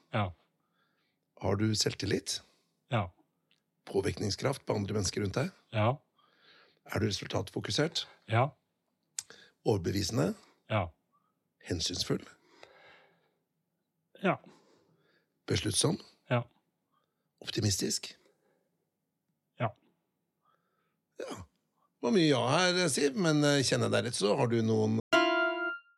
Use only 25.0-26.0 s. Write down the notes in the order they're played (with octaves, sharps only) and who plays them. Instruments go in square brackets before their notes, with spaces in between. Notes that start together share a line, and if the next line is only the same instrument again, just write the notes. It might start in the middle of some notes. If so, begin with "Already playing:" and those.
[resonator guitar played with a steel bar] E4 F4 [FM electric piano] F6